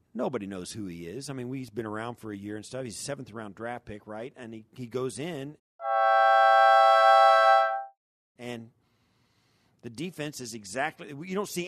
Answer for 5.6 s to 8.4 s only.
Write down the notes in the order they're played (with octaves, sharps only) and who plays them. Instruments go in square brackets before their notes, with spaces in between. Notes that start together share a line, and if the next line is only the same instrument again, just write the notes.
[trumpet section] C#5 E5 G5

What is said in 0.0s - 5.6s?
Nobody knows who he is. I mean, he's been around for a year and stuff. He's a seventh round draft pick, right? And he, he goes in,